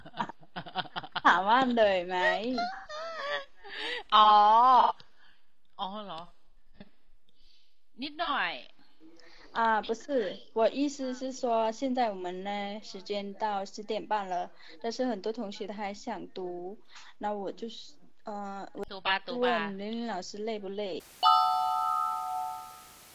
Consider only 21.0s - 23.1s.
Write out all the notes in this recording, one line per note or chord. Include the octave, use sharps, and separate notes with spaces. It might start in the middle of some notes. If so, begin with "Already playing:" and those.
F#5 A5 D#6 E6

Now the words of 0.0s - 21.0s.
ถามว่าเลยไหมอ๋ออ๋อเหรอนิดหน่อย啊，不是，我意思是说，现在我们呢，时间到十点半了，但是很多同学他还想读，那我就是，呃，我读吧读吧问玲玲老师累不累？